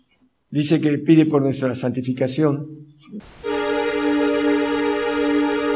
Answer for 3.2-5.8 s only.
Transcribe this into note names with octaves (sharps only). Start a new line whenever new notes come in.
D4 G#4 A#4